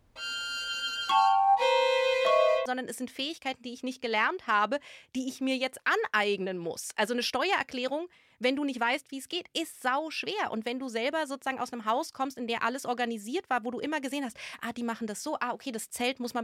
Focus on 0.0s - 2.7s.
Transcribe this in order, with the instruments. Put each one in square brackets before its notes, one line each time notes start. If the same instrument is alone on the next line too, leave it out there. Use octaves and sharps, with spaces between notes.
[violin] F6 G6
[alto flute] G5 [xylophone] A5 C#6
[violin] B4 C5 [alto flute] A#5
[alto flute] D#5 [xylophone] E5 C#6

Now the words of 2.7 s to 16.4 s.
sondern es sind Fähigkeiten, die ich nicht gelernt habe, die ich mir jetzt aneignen muss. Also eine Steuererklärung, wenn du nicht weißt, wie es geht, ist sau schwer. Und wenn du selber sozusagen aus einem Haus kommst, in der alles organisiert war, wo du immer gesehen hast, ah, die machen das so, ah, okay, das Zelt muss man,